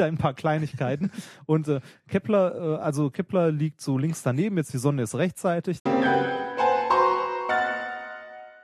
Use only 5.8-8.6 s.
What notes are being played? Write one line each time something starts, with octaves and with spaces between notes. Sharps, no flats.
C#3 G3 A#3 C4
B4 F#5 G5 G6 G#6
B4 C5 F#5 G#5 A5
F#4 B4 C5 A#5 C6 C#6
D#5 F#5 F6 A6